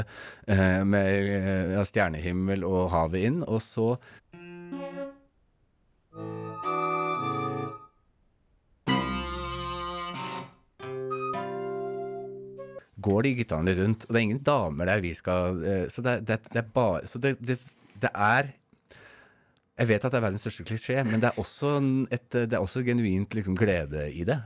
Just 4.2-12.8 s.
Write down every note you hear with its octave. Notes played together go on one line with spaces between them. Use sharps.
F3
C#4
A2 E3 A5 D#6
E3 D4 F#4 D6
A2 C#3 B3
C2 F3 B5
C3 F#3
C3 G4
D#6
G3 F4 F5
C#5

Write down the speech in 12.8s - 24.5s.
går de gitarene rundt. Og det er ingen damer der vi skal Så det, det, det er bare Så det, det er jeg vet at det er verdens største klisjé, men det er også, et, det er også genuint liksom, glede i det.